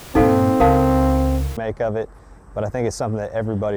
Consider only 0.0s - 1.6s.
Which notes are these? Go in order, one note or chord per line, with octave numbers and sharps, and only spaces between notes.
G2 A#2 C4 D#4 A4 F5
C#2 A#4 F5 A5